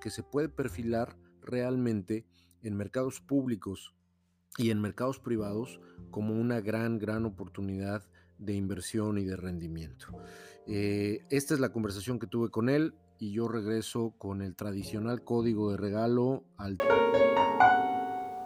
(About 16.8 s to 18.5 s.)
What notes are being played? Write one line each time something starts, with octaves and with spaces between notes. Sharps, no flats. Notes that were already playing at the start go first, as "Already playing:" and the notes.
Already playing: C#5
A#4
C#5
A#5
F#5